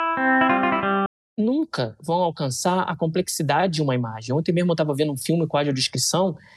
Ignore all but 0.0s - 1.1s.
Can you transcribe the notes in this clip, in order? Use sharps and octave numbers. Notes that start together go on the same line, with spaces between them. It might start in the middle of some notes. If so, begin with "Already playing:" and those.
Already playing: E4
C4
E4
G3 F4
F4
E4
G3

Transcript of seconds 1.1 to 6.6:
nunca vão alcançar a complexidade de uma imagem. Ontem mesmo eu estava vendo um filme com audiodescrição